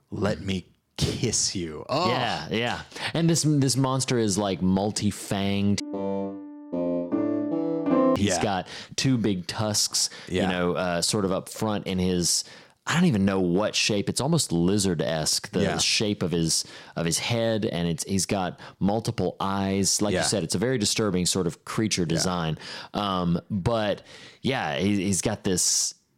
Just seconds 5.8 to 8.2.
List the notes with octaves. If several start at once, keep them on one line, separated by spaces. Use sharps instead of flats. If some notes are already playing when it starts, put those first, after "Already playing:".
Already playing: D4
G2
F2
A2 D4
E3
D4
E3 C4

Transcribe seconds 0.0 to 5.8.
Let me kiss you." Oh, Yeah, yeah. And this this monster is like multi-fanged.